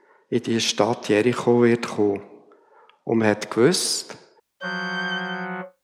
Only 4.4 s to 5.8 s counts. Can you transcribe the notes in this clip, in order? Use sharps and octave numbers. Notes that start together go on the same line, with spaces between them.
F3 F#3 F#4 G6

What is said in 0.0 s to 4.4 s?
in die Stadt Jericho wird kommen. Und man hat gewusst,